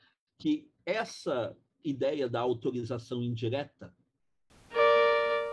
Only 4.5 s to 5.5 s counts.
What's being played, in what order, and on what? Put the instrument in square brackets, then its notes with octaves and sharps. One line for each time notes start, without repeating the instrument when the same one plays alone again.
[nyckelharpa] A#4 D5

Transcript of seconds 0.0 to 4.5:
que essa ideia da autorização indireta